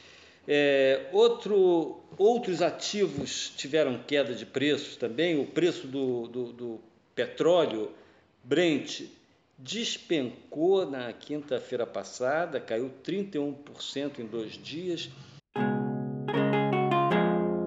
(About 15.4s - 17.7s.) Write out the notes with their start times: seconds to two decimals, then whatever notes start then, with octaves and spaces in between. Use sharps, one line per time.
15.56 C#2 B2 G#3 G#4
16.28 G#4
16.33 C#2 C#3 G#3 A#4
16.53 G#4
16.73 F#4
16.91 F4
17.10 F2 F3 G#3 G#4